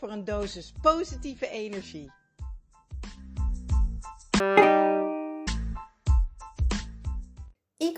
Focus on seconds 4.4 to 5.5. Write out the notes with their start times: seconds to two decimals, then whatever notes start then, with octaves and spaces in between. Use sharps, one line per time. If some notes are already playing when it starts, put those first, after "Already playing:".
Already playing: G3
4.57 G#4
4.62 D#4 G4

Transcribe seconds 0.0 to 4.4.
voor een dosis positieve energie.